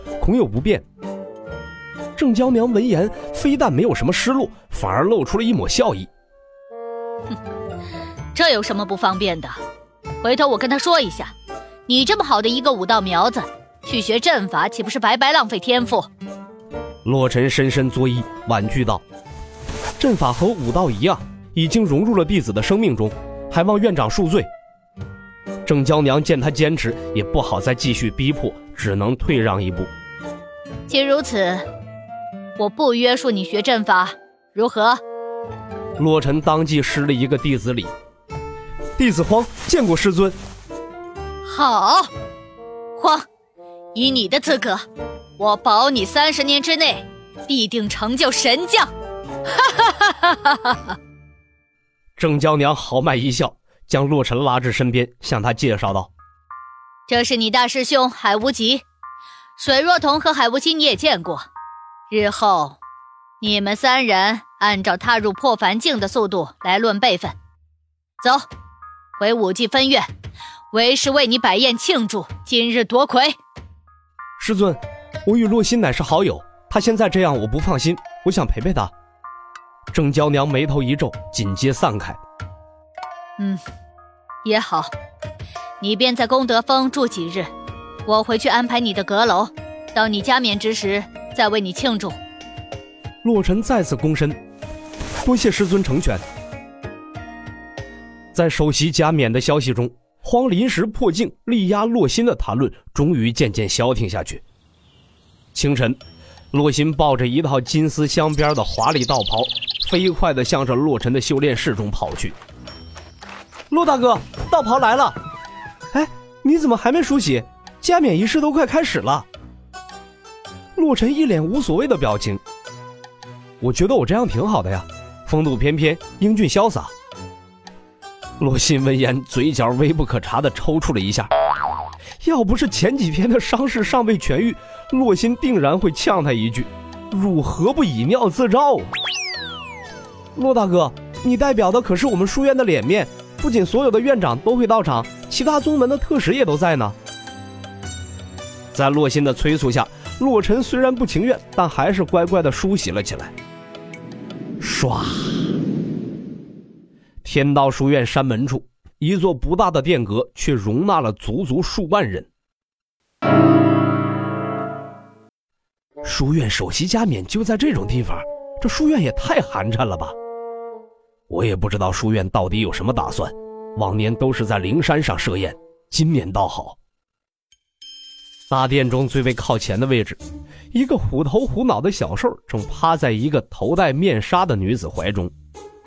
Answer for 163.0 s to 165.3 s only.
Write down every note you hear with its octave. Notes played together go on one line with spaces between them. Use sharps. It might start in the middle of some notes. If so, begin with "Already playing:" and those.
A2 C#3 G3 D#4 E4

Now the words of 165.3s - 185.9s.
书院首席加冕就在这种地方，这书院也太寒碜了吧！我也不知道书院到底有什么打算，往年都是在灵山上设宴，今年倒好。大殿中最为靠前的位置，一个虎头虎脑的小兽正趴在一个头戴面纱的女子怀中。